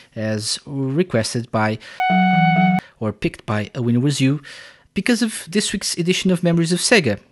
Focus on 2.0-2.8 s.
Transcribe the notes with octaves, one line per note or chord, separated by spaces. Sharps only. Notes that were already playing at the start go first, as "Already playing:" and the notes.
Already playing: F#5
F#3
E3
F#3